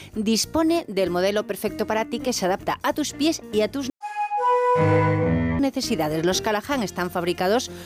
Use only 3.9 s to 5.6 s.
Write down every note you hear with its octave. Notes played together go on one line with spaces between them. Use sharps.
G#5
B4
G#2 D#3
E2